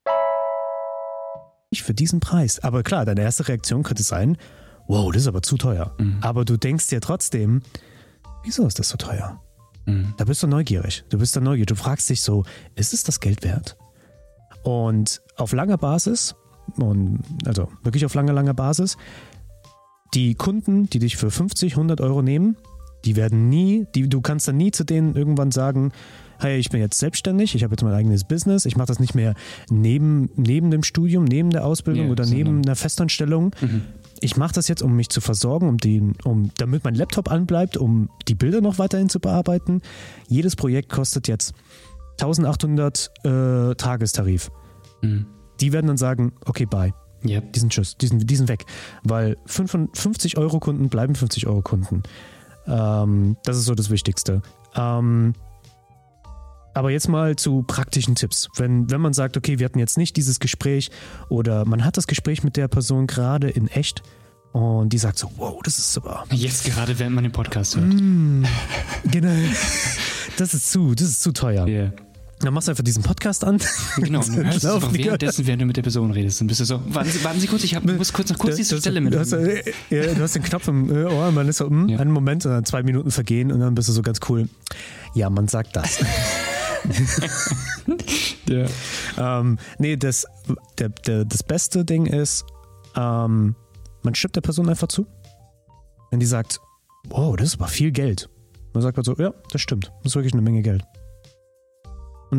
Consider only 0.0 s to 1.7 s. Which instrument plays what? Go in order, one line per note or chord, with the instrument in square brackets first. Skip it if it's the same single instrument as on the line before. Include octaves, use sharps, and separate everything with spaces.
[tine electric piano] C#5 E5 G#5 A#5 B5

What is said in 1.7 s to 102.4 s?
ich für diesen Preis? Aber klar, deine erste Reaktion könnte sein, wow, das ist aber zu teuer. Mhm. Aber du denkst dir trotzdem, wieso ist das so teuer? Mhm. Da bist du neugierig. Du bist da neugierig. Du fragst dich so, ist es das Geld wert? Und auf langer Basis, und also wirklich auf langer, langer Basis, die Kunden, die dich für 50, 100 Euro nehmen, die werden nie, die, du kannst dann nie zu denen irgendwann sagen, hey, ich bin jetzt selbstständig, ich habe jetzt mein eigenes Business, ich mache das nicht mehr neben, neben dem Studium, neben der Ausbildung Ja, oder neben einer Festanstellung. Ich mache das jetzt, um mich zu versorgen, um den, um, damit mein Laptop anbleibt, um die Bilder noch weiterhin zu bearbeiten. Jedes Projekt kostet jetzt 1800 äh, Tagestarif. Mhm. Die werden dann sagen, okay, bye. Ja. Die sind tschüss, die sind, die sind weg. Weil 55 Euro Kunden bleiben 50 Euro Kunden. Ähm, das ist so das Wichtigste. Ähm, aber jetzt mal zu praktischen Tipps. Wenn, wenn man sagt, okay, wir hatten jetzt nicht dieses Gespräch oder man hat das Gespräch mit der Person gerade in echt und die sagt so, wow, das ist super. Jetzt gerade, während man den Podcast hört. Mm, genau. Das ist zu, das ist zu teuer. Ja. Dann machst du einfach diesen Podcast an. Genau, du hörst es Laufen einfach währenddessen, während du mit der Person redest. Dann bist du so, warten Sie, warten Sie kurz, ich hab, muss kurz noch kurz diese Stelle mit. Du hast, äh, ja, du hast den Knopf im äh, Ohr und man ist so, hm, Ja. einen Moment und dann zwei Minuten vergehen und dann bist du so ganz cool. Ja, man sagt das. ja. ähm, nee, das, der, der, das beste Ding ist, ähm, man stimmt der Person einfach zu. Wenn die sagt, wow, das ist aber viel Geld. Man sagt halt so, ja, das stimmt. Das ist wirklich eine Menge Geld. Und